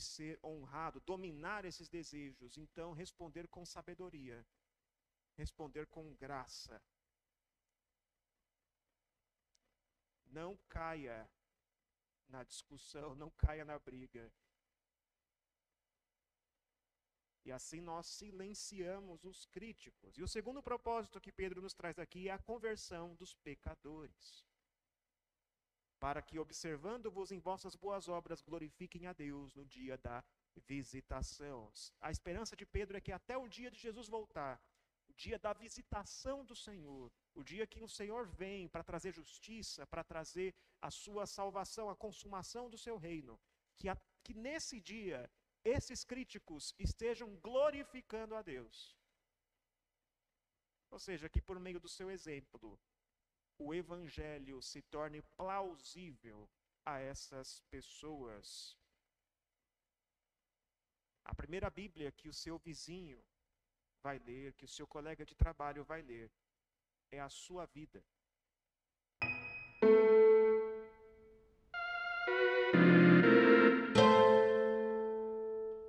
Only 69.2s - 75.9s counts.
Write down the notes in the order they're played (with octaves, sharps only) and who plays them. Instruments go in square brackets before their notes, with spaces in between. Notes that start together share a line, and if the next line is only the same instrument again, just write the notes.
[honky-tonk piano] D#7
A3
[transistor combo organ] F5
F#4 B4
C3 F3 G#3 D4 D#4 F4
A3 A#3 C4 E4 F4 A#4
[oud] A3 C5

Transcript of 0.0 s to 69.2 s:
ser honrado, dominar esses desejos, então responder com sabedoria, responder com graça. Não caia na discussão, não caia na briga. E assim nós silenciamos os críticos. E o segundo propósito que Pedro nos traz aqui é a conversão dos pecadores. Para que, observando-vos em vossas boas obras, glorifiquem a Deus no dia da visitação. A esperança de Pedro é que até o dia de Jesus voltar, o dia da visitação do Senhor, o dia que o Senhor vem para trazer justiça, para trazer a sua salvação, a consumação do seu reino, que, a, que nesse dia esses críticos estejam glorificando a Deus. Ou seja, que por meio do seu exemplo, o evangelho se torne plausível a essas pessoas. A primeira Bíblia que o seu vizinho vai ler, que o seu colega de trabalho vai ler, é a sua vida.